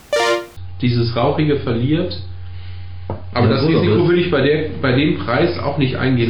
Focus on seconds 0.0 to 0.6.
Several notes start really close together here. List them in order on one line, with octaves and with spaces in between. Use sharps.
D5 A#4 F4